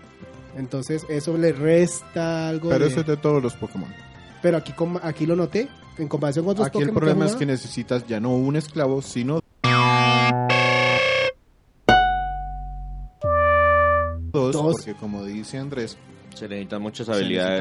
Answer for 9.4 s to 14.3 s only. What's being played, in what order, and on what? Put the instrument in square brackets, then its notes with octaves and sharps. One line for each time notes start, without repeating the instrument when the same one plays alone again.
[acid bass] B2 [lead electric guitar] A#3
[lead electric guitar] C5 C#5
[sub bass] F#1 [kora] F#5
[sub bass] E2 [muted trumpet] D5